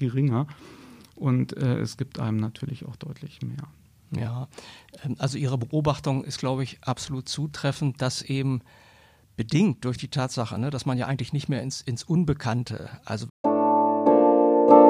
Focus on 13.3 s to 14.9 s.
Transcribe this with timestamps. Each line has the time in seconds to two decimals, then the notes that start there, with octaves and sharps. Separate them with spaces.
13.44 A2 A3 D4 A4
14.06 F3 A#3 D4 A4
14.68 F3 A#3 D4 A4